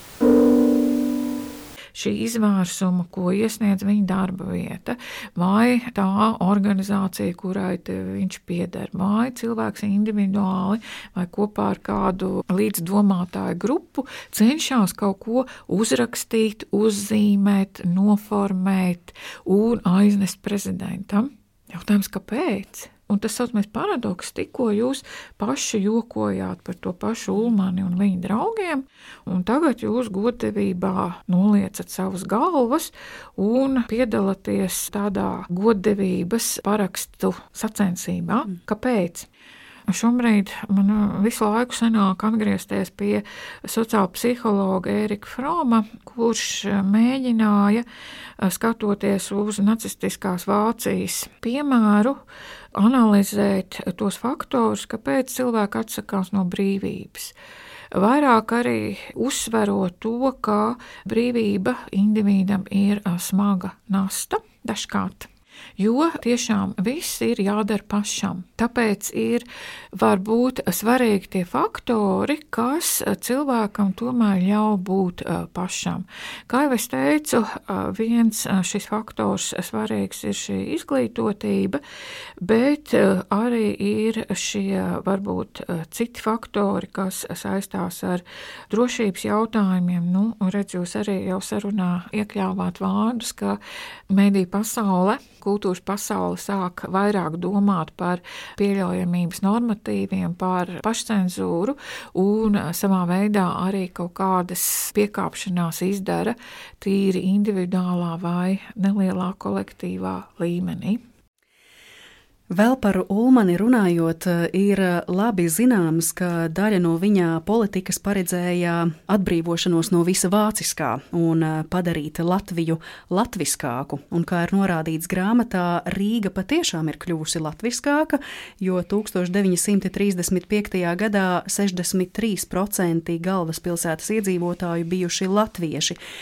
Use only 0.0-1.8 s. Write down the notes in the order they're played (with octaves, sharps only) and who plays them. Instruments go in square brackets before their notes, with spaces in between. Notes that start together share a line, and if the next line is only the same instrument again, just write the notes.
[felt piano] B3 D4 A4 A#4 C5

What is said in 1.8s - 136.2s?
šī izvērsuma, ko iesniedz viņa darba vieta, vai tā organizācija, kurai viņš pieder, vai cilvēks individuāli vai kopā ar kādu līdzdomātāju grupu cenšas kaut ko uzrakstīt, uzzīmēt, noformēt un aiznest prezidentam. Jautājums, kāpēc? Un tas saucamais paradoks, tikko jūs paši jokojāt par to pašu Ulmani un viņa draugiem, un tagad jūs goddevībā noliecat savas galvas un piedalāties tādā goddevības parakstu sacensībā. Mm. Šobrīd man visu laiku sanāk atgriezties pie sociāla psihologa Ērika Froma, kurš mēģināja, skatoties uz nacistiskās Vācijas piemēru, analizēt tos faktorus, kāpēc cilvēki atsakās no brīvības. Vairāk arī uzsverot to, ka brīvība individam ir smaga nasta dažkārt jo tiešām viss ir jādara pašam. Tāpēc ir varbūt svarīgi tie faktori, kas cilvēkam tomēr ļauj būt pašam. Kā jau es teicu, viens šis faktors svarīgs ir šī izglītotība, bet arī ir šie varbūt citi faktori, kas saistās ar drošības jautājumiem. Nu, redz, jūs arī jau sarunā iekļāvāt vārdus, ka mediju pasaule kultūras pasaule sāk vairāk domāt par pieļaujamības normatīviem, par pašcensūru un savā veidā arī kaut kādas piekāpšanās izdara tīri individuālā vai nelielā kolektīvā līmenī. Vēl par Ulmani runājot, ir labi zināms, ka daļa no viņa politikas paredzēja atbrīvošanos no visa vāciskā un padarīt Latviju latviskāku. Un, kā ir norādīts grāmatā, Rīga patiešām ir kļuvusi latviskāka, jo 1935. gadā 63% galvaspilsētas iedzīvotāju bijuši latvieši,